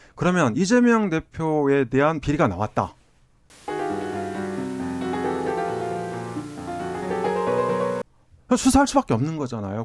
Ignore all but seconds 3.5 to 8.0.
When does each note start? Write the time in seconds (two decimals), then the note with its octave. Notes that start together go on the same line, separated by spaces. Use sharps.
3.68 D#3 F#4 G#4
3.79 F4 G4
3.90 G2 F#4
4.01 F#4
4.12 G2 F4
4.35 G3 F#4
4.57 C3
4.80 F2
5.01 F2 F#4
5.13 F#4 G#4
5.23 E3 G4 A4
5.46 F3 G4 A4
5.57 F4 G4
5.68 A#2 F#4
5.80 F4
5.91 F3
6.13 A#2
6.36 D3
6.57 F2
6.67 F4
6.80 F2 F#4
6.94 F#4 G#4
7.02 F#3
7.10 G4 A4
7.24 F#3 G#4 A#4
7.35 A#4 C5
7.47 B2 B4 C#5
7.58 A#4 C5
7.68 F#3 A#4 C5
7.80 B4 C#5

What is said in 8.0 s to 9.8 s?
수사할 수밖에 없는 거잖아요.